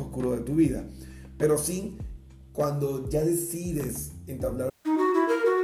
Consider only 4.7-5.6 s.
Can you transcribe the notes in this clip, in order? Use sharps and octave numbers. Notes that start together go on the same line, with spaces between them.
D#4
F#4
E4
A#4
F#4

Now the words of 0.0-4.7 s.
oscuros de tu vida, pero sí cuando ya decides entablar